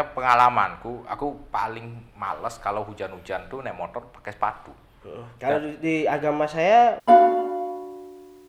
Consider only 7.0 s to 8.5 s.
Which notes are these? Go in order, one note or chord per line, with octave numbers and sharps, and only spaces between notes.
D4 F#4 F5 B5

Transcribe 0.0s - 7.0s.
pengalamanku, aku paling males kalau hujan-hujan tuh naik motor pakai sepatu. Kalau di, di agama saya